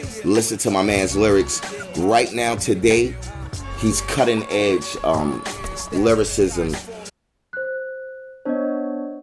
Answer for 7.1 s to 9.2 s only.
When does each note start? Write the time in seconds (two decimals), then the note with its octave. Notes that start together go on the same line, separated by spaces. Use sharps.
7.53 C5 F#6
8.45 B3 D4 C5 C#5 D#5